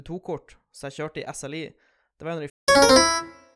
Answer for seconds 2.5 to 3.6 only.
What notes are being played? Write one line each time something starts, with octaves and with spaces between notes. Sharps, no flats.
C#5
C#4
A#4
C4
E4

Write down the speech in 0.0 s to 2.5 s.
2-kort som jeg kjørte i SLI. Det var en av de